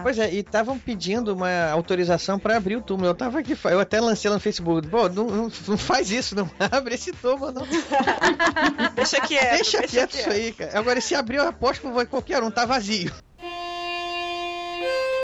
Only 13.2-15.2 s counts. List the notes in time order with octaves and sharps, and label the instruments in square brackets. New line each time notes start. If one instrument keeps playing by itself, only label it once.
[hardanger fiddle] F4
C5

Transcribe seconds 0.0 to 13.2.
Pois é, e estavam pedindo uma autorização para abrir o túmulo. Eu tava aqui, eu até lancei lá no Facebook. Pô, não, não, não faz isso, não abre esse túmulo, não. deixa quieto. Deixa, deixa quieto isso aí, cara. Agora, se abrir, eu aposto que qualquer um, tá vazio.